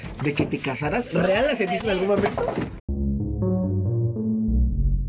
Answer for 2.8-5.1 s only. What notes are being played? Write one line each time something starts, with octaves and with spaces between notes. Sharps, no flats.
C#2
G#2
F#3
G2
A#2
A2
B1
F#1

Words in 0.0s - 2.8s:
de que te casaras. ¿Real la sentiste en algún momento?